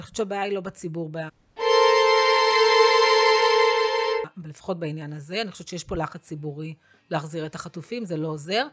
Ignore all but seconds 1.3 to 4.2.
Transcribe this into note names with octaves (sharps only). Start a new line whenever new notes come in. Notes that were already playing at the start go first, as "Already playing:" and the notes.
A4 A#4 C5 C6